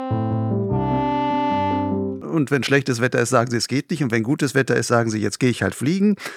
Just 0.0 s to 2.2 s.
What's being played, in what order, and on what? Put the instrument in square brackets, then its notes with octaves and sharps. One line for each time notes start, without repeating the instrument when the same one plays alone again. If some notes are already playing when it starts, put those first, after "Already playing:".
Already playing: [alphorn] C4
[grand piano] A2
A2
G3
[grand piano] C2 [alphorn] D4
[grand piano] C3
C3
C3
G2
C4
G3